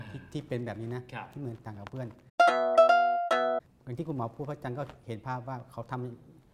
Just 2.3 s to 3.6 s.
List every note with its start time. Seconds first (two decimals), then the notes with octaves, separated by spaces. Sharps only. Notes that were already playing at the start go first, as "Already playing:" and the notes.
2.40 F5
2.47 B2 B3 E5
2.78 E5
2.89 F5
3.31 B2 B3 E5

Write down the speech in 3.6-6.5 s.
อย่างที่คุณหมอพูดพระอาจารย์ก็เห็นภาพว่าเขาทำ